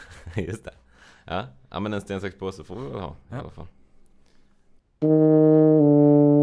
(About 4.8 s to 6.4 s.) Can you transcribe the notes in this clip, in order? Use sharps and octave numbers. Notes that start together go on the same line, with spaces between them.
D#3
D3